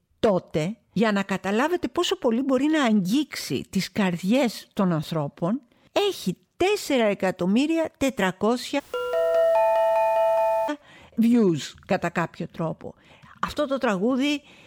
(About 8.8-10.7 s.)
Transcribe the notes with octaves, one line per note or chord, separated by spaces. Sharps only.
B4
E5
E5
A5
E5
A5
E5
A5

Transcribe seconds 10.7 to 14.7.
views κατά κάποιο τρόπο. Αυτό το τραγούδι